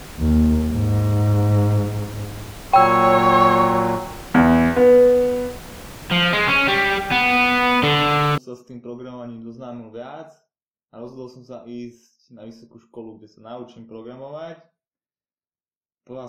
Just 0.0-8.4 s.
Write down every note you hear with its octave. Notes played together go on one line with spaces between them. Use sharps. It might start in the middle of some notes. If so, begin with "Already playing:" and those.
D#2
G#2
A#2 F#3 C#5 G5 E6
E2
B3
F3
G#3
C#4
G3
B3
D3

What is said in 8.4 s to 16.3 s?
sa s tým programovaním doznámil viac a rozhodol som sa ísť na vysokú školu, kde sa naučím programovať. Povedal